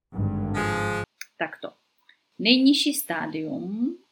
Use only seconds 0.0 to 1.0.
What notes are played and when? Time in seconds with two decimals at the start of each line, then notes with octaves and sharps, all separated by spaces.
0.14 G#1 G2 D3
0.55 F3 G#3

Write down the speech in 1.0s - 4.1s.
takto, nejnižší stádium,